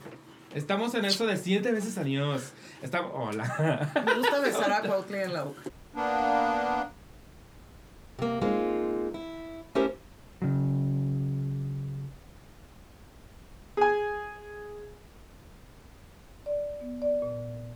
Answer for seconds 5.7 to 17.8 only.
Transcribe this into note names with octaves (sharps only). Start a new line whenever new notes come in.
A#3 B3 D4
C3 A#3
G#3 A#3 C4 D#4 F4
E4
A3 C#4 E4 G4 A#4 C5
C#3 F#3
G#4 G#5
D5
B3
D5
A#2